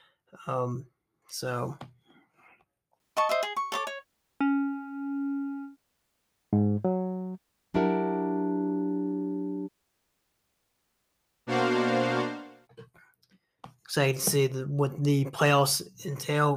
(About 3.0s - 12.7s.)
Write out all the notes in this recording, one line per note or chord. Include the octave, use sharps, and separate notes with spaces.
D#5 A5 C#6
C5 D#5 E5
G#4
C#6
A4 C#5 D6
C#5
C#4
G#2
F#3
F#3 D4 E4 G4 A#4 F#5
B2 A#3 D4 F#4 C5 F5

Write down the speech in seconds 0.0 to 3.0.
Um, so